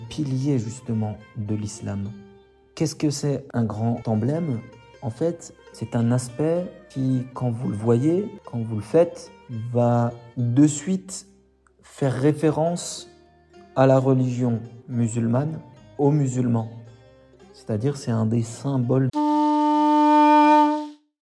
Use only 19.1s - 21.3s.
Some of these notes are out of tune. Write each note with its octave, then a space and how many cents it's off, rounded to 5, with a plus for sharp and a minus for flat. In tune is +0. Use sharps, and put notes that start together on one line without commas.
D4 +35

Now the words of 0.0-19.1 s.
piliers justement de l'islam. Qu'est-ce que c'est un grand emblème? En fait, c'est un aspect qui, quand vous le voyez, quand vous le faites, va de suite faire référence à la religion musulmane, aux musulmans. C'est-à-dire c'est un des symboles